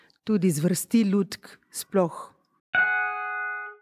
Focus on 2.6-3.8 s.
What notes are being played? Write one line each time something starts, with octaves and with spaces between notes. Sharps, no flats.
G#4 F#5